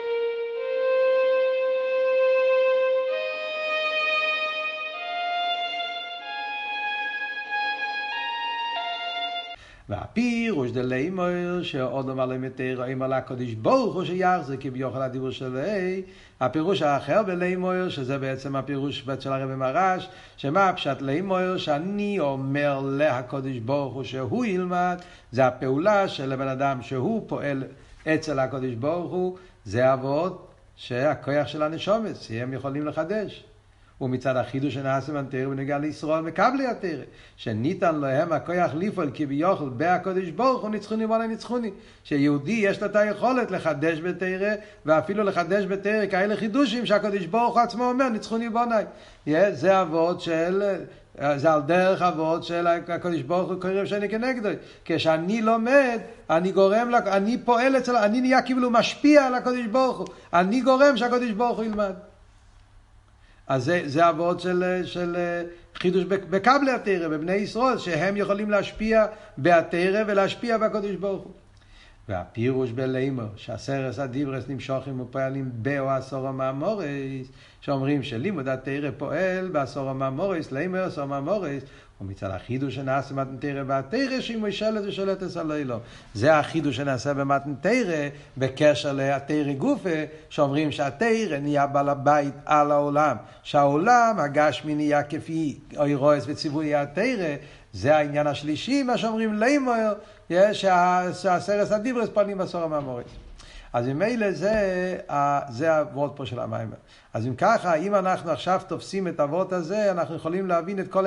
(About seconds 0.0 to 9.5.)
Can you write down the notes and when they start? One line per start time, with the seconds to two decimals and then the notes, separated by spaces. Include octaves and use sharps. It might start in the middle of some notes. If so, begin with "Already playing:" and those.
Already playing: A#4
0.59 C5
1.84 C5
3.10 D#5
4.98 F5
6.25 G#5
7.49 G#5
7.81 G#5
8.12 A#5
8.76 F5